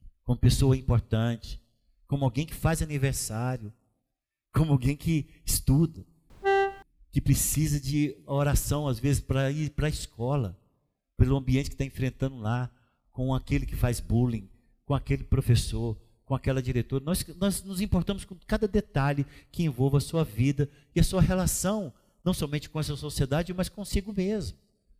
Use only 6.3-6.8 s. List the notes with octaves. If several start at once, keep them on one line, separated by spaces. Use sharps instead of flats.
G4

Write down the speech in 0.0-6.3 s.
como pessoa importante, como alguém que faz aniversário, como alguém que estuda.